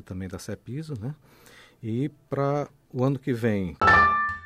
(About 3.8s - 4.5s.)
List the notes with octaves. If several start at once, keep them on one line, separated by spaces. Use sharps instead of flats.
E6
A6
D6